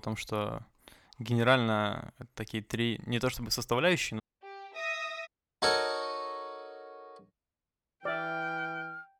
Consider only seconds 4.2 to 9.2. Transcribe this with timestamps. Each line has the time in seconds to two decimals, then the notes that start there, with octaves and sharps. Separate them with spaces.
4.43 G4
4.75 E5 D#6 A#6
5.62 D#4 F#4 A4 A#4 C#5 D#5
8.05 E3 D5 E5 G5 F6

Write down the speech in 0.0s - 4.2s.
том, что генерально такие три, не то чтобы составляющие,